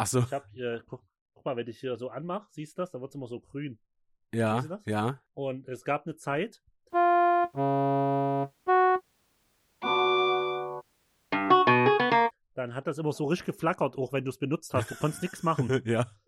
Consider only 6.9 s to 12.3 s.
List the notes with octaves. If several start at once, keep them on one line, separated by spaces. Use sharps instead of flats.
F4
C#3
F#4
D3 B3 F#4 D6
G2
F#4
B2
G#4
B3
A#3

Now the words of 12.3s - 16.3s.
dann hat das immer so richtig geflackert, auch wenn du es benutzt hast. Du konntest nichts machen. ja.